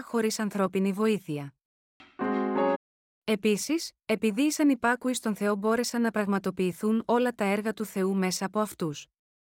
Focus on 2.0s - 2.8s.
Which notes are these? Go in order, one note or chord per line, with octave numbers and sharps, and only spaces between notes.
G#3 C4 F#4
F#3 C#4 G#4 C#5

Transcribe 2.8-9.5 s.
Επίσης, επειδή ήσαν υπάκουοι στον Θεό μπόρεσαν να πραγματοποιηθούν όλα τα έργα του Θεού μέσα από αυτούς.